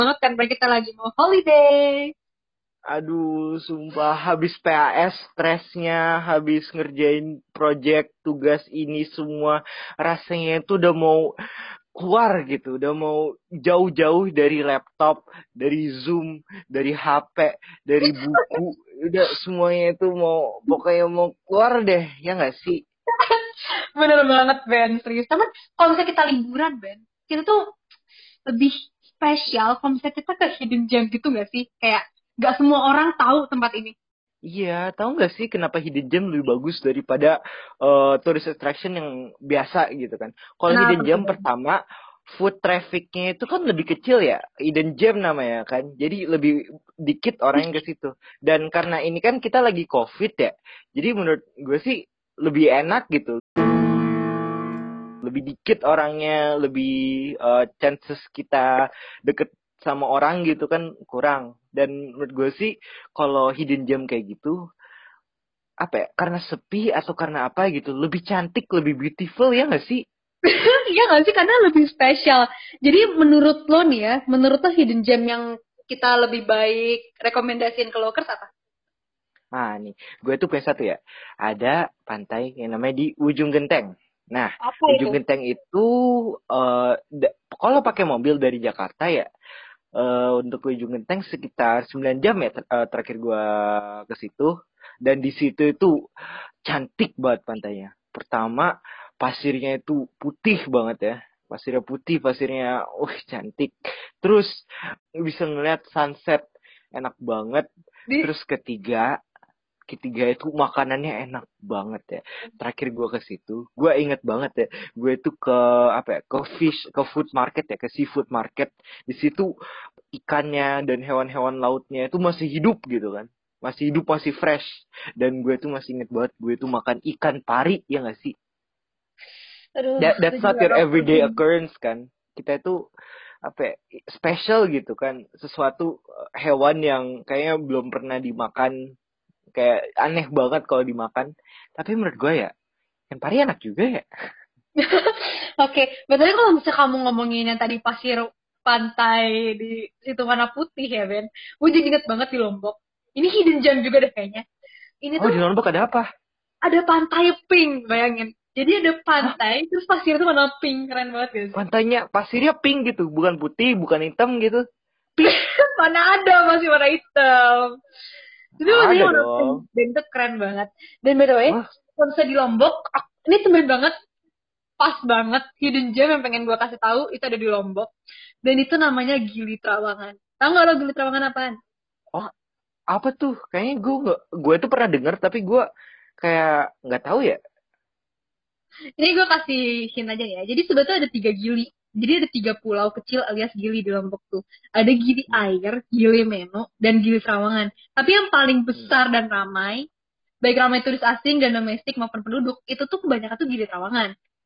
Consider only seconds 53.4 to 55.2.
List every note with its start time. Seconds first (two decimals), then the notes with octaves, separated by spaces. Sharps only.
53.56 A#2 E3 A3